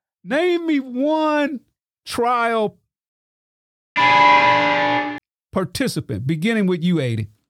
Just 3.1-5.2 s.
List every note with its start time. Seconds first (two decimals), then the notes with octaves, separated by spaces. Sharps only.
3.97 D4 G#4 B5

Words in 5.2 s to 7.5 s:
participant, beginning with you, Aidan?